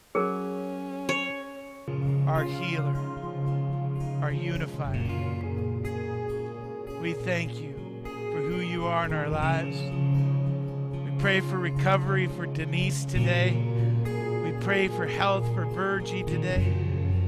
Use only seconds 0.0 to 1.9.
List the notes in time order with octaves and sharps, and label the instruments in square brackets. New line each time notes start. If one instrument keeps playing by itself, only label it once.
[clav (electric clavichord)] F#3 [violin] C#4 [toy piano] G#4 A#4
[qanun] C#5